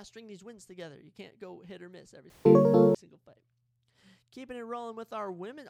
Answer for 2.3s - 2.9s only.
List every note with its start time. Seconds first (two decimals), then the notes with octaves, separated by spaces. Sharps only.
2.45 D3 G3 A#3 F4 A4
2.55 C#5
2.65 A#4
2.74 F4 A4